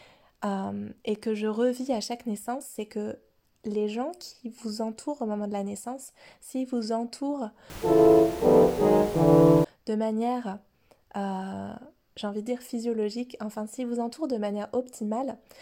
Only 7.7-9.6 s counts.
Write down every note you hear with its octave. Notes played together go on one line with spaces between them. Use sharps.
C#3 E3 E4 F4 A4
D2 D#3 F3 G3 B3 A4
D#3 F#3 G#3 G#4
D3 E3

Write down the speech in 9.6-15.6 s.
de manière euh, j'ai envie de dire physiologique enfin s'ils vous entourent de manière optimale